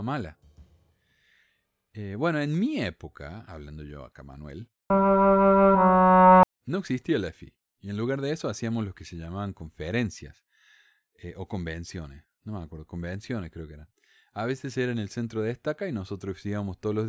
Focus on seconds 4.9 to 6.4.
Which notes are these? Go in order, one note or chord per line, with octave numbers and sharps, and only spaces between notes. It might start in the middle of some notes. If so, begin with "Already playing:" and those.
Already playing: G3
F#3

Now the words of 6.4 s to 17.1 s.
no existía el EFI. Y en lugar de eso hacíamos lo que se llamaban conferencias, eh, o convenciones, no me acuerdo, convenciones creo que eran. A veces era en el centro de estaca y nosotros íbamos todos los